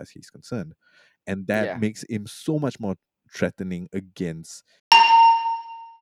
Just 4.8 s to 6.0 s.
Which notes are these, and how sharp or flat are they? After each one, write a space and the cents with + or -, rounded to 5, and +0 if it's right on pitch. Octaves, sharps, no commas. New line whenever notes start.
A#5 -30